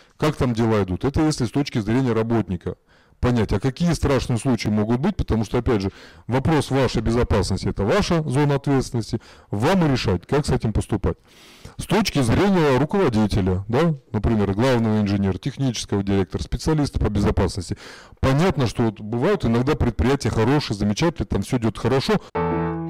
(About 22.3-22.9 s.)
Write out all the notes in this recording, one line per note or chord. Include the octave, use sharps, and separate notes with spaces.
E2 A4
E3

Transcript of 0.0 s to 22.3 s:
как там дела идут. Это если с точки зрения работника понять, а какие страшные случаи могут быть, потому что, опять же, вопрос вашей безопасности– это ваша зона ответственности, вам решать, как с этим поступать. С точки зрения руководителя, да, например, главного инженера, технического директора, специалиста по безопасности, понятно, что вот бывают иногда предприятия хорошие, замечательные, там все идет хорошо,